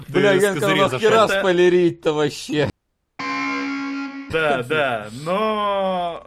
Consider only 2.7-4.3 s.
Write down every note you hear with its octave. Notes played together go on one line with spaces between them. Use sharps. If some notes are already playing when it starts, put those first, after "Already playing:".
C#4 C6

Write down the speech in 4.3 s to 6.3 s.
Да, да, но...